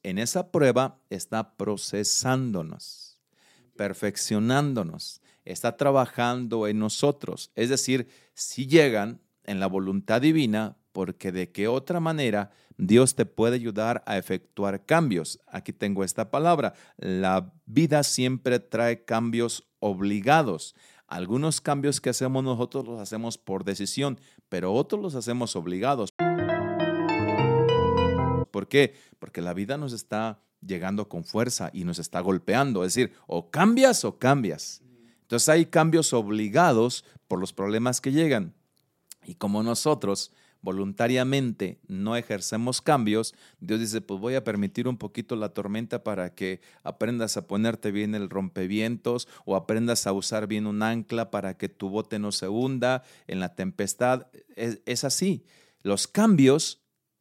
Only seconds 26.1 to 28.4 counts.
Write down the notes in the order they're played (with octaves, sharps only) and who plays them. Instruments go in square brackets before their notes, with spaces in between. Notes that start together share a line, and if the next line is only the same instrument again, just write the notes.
[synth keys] E3 F4
G#2 D#4
E4
G#2
E3 D#4
E3
A4
G#2
A4
C3 A#4
E3
B4
F2
F2 B4
C3